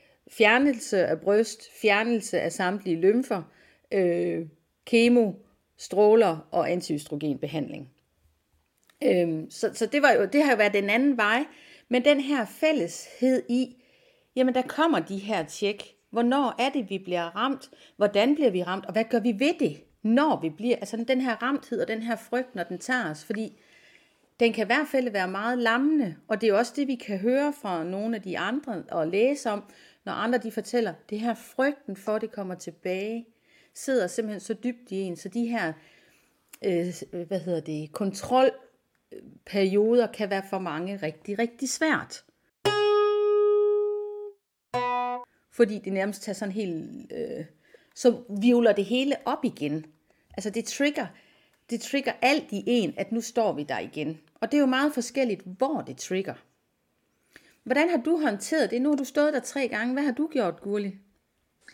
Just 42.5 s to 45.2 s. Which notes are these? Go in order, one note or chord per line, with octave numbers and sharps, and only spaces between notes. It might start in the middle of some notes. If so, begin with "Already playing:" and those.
G#4
B3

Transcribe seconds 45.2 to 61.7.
Fordi det nærmest tager sådan helt... Øh, så vivler det hele op igen. Altså det trigger, det trigger alt i en, at nu står vi der igen. Og det er jo meget forskelligt, hvor det trigger. Hvordan har du håndteret det? Nu har du stået der tre gange. Hvad har du gjort, Gurli?